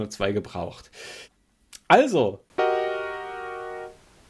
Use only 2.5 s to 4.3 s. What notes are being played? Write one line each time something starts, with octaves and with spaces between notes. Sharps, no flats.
F#4 G4 A#4 D#5 F#5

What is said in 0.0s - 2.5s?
nur zwei gebraucht. Also,